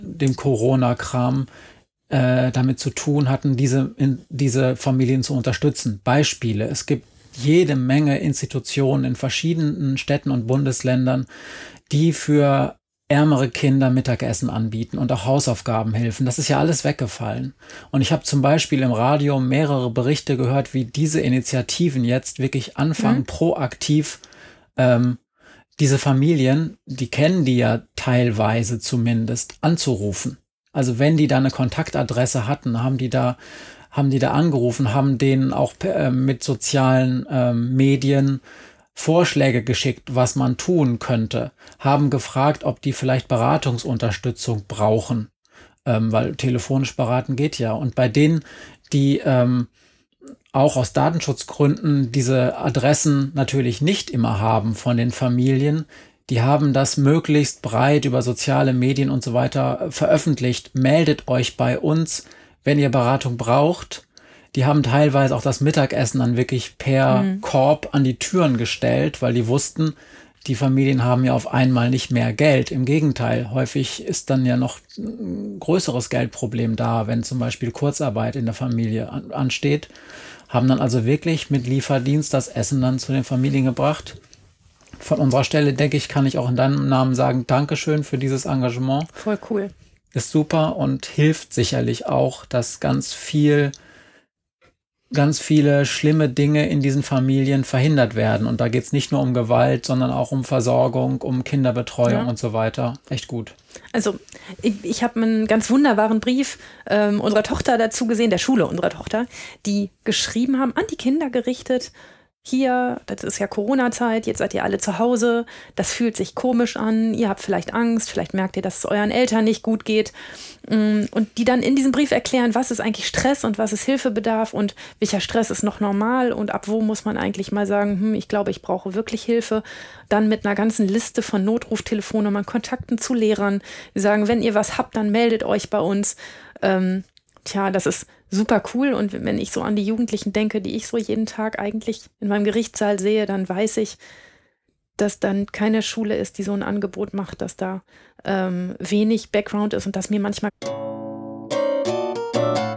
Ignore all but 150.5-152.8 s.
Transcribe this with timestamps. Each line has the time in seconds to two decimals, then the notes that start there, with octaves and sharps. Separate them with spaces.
150.62 A2 C#3
151.51 C#4 D#4 C5 D5
151.85 A#2 F#4 D5 D#5 A5
152.15 A#4
152.33 A#2 F#3 A3 D4 D5 E5
152.55 A2 A4 F5 F#5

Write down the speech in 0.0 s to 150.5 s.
dem Corona-Kram äh, damit zu tun hatten, diese, in, diese Familien zu unterstützen. Beispiele. Es gibt jede Menge Institutionen in verschiedenen Städten und Bundesländern, die für ärmere Kinder Mittagessen anbieten und auch Hausaufgabenhilfen. Das ist ja alles weggefallen. Und ich habe zum Beispiel im Radio mehrere Berichte gehört, wie diese Initiativen jetzt wirklich anfangen, mhm. proaktiv ähm, diese Familien, die kennen die ja teilweise zumindest, anzurufen. Also wenn die da eine Kontaktadresse hatten, haben die da haben die da angerufen, haben denen auch äh, mit sozialen äh, Medien Vorschläge geschickt, was man tun könnte, haben gefragt, ob die vielleicht Beratungsunterstützung brauchen, ähm, weil telefonisch beraten geht ja. Und bei denen, die ähm, auch aus Datenschutzgründen diese Adressen natürlich nicht immer haben von den Familien, die haben das möglichst breit über soziale Medien und so weiter veröffentlicht. Meldet euch bei uns, wenn ihr Beratung braucht die haben teilweise auch das Mittagessen dann wirklich per mhm. Korb an die Türen gestellt, weil die wussten, die Familien haben ja auf einmal nicht mehr Geld. Im Gegenteil, häufig ist dann ja noch ein größeres Geldproblem da, wenn zum Beispiel Kurzarbeit in der Familie an, ansteht. Haben dann also wirklich mit Lieferdienst das Essen dann zu den Familien gebracht. Von unserer Stelle, denke ich, kann ich auch in deinem Namen sagen, Dankeschön für dieses Engagement. Voll cool. Ist super und hilft sicherlich auch, dass ganz viel ganz viele schlimme Dinge in diesen Familien verhindert werden. Und da geht es nicht nur um Gewalt, sondern auch um Versorgung, um Kinderbetreuung ja. und so weiter. Echt gut. Also ich, ich habe einen ganz wunderbaren Brief ähm, unserer Tochter dazu gesehen, der Schule unserer Tochter, die geschrieben haben, an die Kinder gerichtet, hier, das ist ja Corona-Zeit, jetzt seid ihr alle zu Hause, das fühlt sich komisch an, ihr habt vielleicht Angst, vielleicht merkt ihr, dass es euren Eltern nicht gut geht. Mm, und die dann in diesem Brief erklären, was ist eigentlich Stress und was ist Hilfebedarf und welcher Stress ist noch normal und ab wo muss man eigentlich mal sagen, hm, ich glaube, ich brauche wirklich Hilfe. Dann mit einer ganzen Liste von Notruftelefonnnummern, Kontakten zu Lehrern, die sagen, wenn ihr was habt, dann meldet euch bei uns. Ähm, tja, das ist super cool. Und wenn ich so an die Jugendlichen denke, die ich so jeden Tag eigentlich in meinem Gerichtssaal sehe, dann weiß ich, dass dann keine Schule ist, die so ein Angebot macht, dass da ähm, wenig Background ist und dass mir manchmal